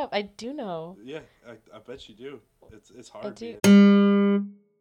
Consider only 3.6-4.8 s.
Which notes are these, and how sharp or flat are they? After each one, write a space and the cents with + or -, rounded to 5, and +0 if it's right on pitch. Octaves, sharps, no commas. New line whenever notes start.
G3 +40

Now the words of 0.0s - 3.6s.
up. I do know. Yeah, I, I bet you do. It's it's hard. do-